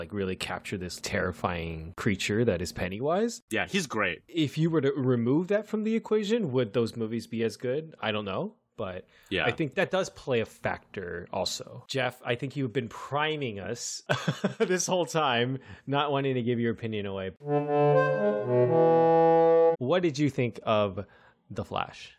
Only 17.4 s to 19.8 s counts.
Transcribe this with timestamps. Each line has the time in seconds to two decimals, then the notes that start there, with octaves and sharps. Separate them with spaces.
17.42 D3
17.61 D3
17.93 C5
18.15 G#3
18.39 B2
18.64 E3